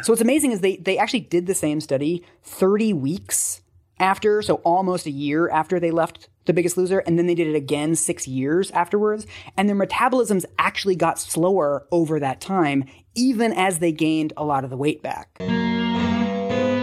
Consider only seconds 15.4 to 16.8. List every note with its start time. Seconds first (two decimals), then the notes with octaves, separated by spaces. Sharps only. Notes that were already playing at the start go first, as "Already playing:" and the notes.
Already playing: F#2
15.48 A#3
15.95 F#2
15.99 G2
16.50 G#2 B3